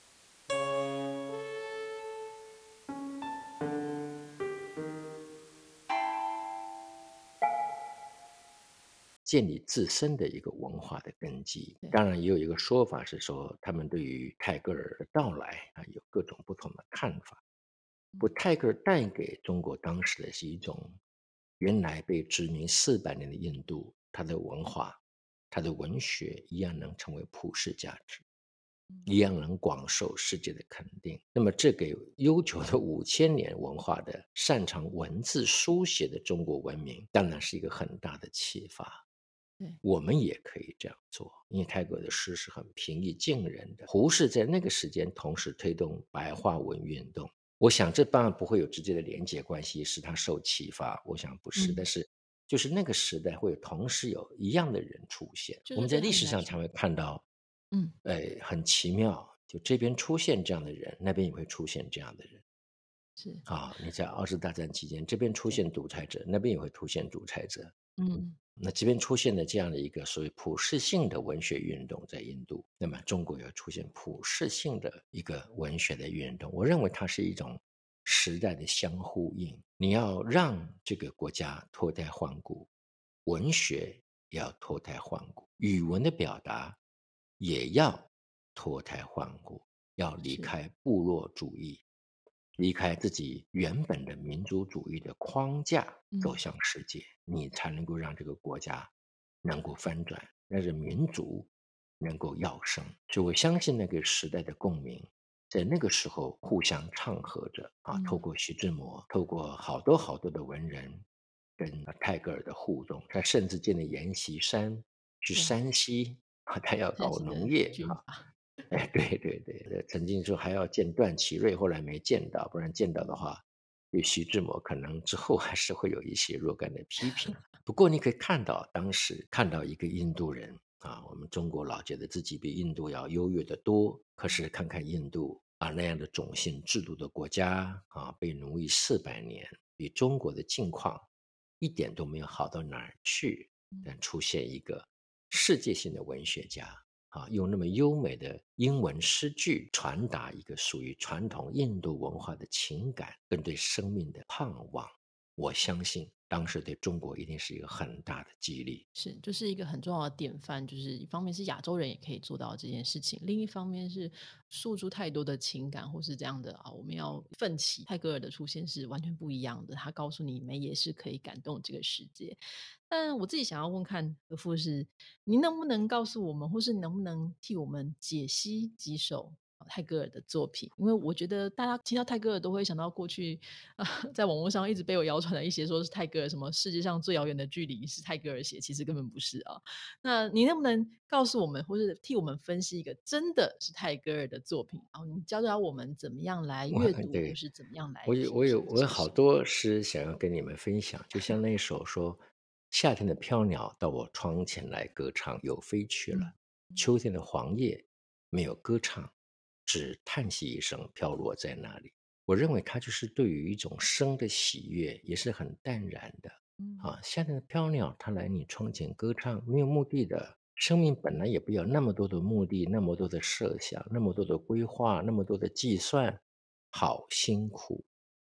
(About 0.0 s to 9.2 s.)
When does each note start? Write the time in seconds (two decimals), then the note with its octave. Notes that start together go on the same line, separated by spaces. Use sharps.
0.50 C#3 C#5
1.30 A4
2.89 C#4
3.22 A5
3.61 D3
4.40 G4
4.77 D#3
5.89 E4 G5 A5 C6
7.42 F5 G#5